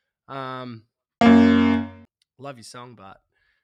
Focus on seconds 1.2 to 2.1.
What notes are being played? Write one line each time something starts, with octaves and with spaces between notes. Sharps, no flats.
F#2 A#3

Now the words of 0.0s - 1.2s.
Um,